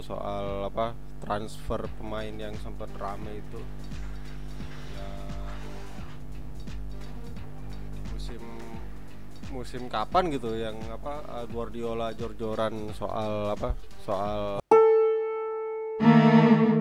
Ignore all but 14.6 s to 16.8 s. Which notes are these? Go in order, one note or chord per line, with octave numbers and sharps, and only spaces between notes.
A4
D#3 A3 A#3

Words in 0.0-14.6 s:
soal apa transfer pemain yang sempat rame itu ya musim musim kapan gitu yang apa uh, Guardiola jor-joran soal apa soal